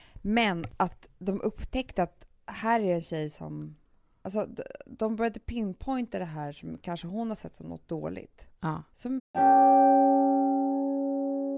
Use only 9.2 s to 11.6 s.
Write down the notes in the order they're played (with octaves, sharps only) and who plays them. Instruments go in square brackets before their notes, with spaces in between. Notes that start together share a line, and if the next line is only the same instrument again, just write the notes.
[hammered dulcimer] C#4 G4 G5 A5